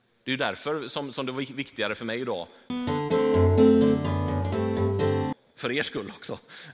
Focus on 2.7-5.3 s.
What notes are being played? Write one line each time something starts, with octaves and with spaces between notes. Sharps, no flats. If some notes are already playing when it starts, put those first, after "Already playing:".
Already playing: B3
D3
D3 A3 C4
F#2
F#2 A3 C4
D3
F#2 B3
F#2
D4
G2 A3 C4
G2
D3 A3 C4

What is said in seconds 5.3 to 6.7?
för er skull också,